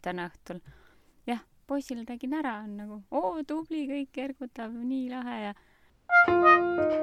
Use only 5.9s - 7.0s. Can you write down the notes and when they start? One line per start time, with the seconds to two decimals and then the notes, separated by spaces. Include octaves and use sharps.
6.11 F5
6.28 F4
6.44 D#5
6.78 D#4